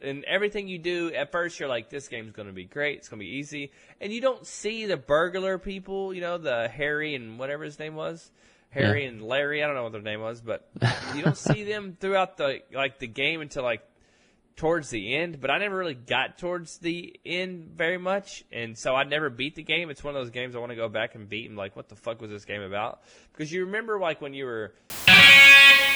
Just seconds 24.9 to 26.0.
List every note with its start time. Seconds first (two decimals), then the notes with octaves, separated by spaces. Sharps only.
25.08 F#3
25.13 G4
25.18 C#4